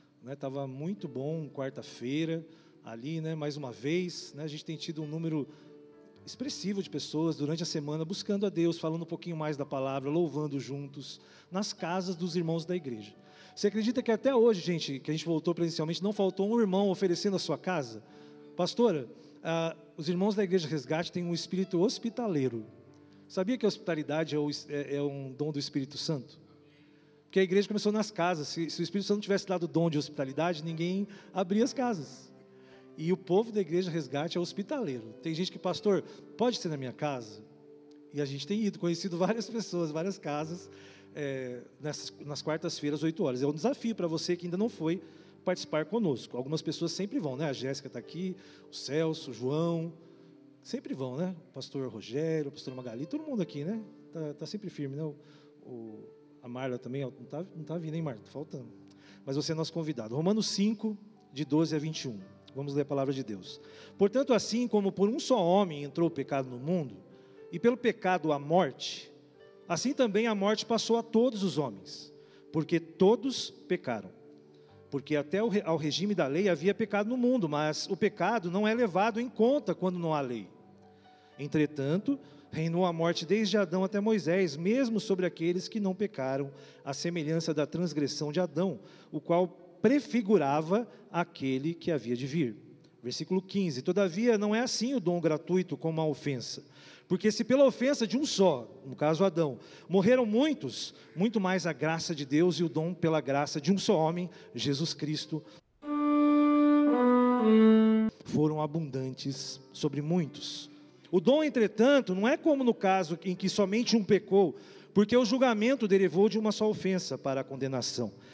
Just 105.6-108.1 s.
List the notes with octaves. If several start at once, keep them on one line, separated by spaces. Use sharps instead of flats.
D4
B3
A3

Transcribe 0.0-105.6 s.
Estava né, muito bom quarta-feira ali, né, mais uma vez. Né, a gente tem tido um número expressivo de pessoas durante a semana buscando a Deus, falando um pouquinho mais da palavra, louvando juntos, nas casas dos irmãos da igreja. Você acredita que até hoje, gente, que a gente voltou presencialmente, não faltou um irmão oferecendo a sua casa? Pastora, ah, os irmãos da igreja Resgate têm um espírito hospitaleiro. Sabia que a hospitalidade é, é, é um dom do Espírito Santo? Porque a igreja começou nas casas. Se, se o Espírito Santo tivesse dado o dom de hospitalidade, ninguém abria as casas. E o povo da igreja resgate é hospitaleiro. Tem gente que, pastor, pode ser na minha casa? E a gente tem ido, conhecido várias pessoas, várias casas, é, nessas, nas quartas-feiras, 8 horas. É um desafio para você que ainda não foi participar conosco. Algumas pessoas sempre vão, né? A Jéssica está aqui, o Celso, o João, sempre vão, né? O pastor Rogério, o pastor Magali, todo mundo aqui, né? Tá, tá sempre firme, né? O, o, a Marla também, não está não tá vindo, hein? Tá faltando. Mas você é nosso convidado. Romanos 5, de 12 a 21. Vamos ler a palavra de Deus. Portanto, assim como por um só homem entrou o pecado no mundo, e pelo pecado a morte, assim também a morte passou a todos os homens, porque todos pecaram. Porque até ao regime da lei havia pecado no mundo, mas o pecado não é levado em conta quando não há lei. Entretanto, reinou a morte desde Adão até Moisés, mesmo sobre aqueles que não pecaram, à semelhança da transgressão de Adão, o qual prefigurava aquele que havia de vir. Versículo 15: Todavia não é assim o dom gratuito como a ofensa. Porque se pela ofensa de um só, no caso Adão, morreram muitos, muito mais a graça de Deus e o dom pela graça de um só homem, Jesus Cristo,